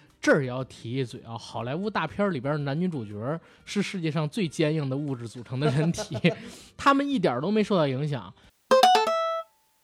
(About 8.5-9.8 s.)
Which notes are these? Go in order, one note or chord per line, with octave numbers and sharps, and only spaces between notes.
C5
F#5
A4
E5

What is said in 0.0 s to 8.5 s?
这儿也要提一嘴啊，好莱坞大片里边的男女主角是世界上最坚硬的物质组成的人体，他们一点都没受到影响。